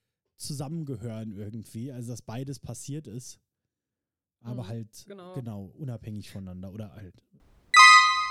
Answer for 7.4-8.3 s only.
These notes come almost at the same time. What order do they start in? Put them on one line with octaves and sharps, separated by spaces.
B6 D#6 C6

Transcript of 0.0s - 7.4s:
zusammengehören irgendwie, also dass beides passiert ist. Aber Mhm, halt, genau. genau, unabhängig voneinander oder halt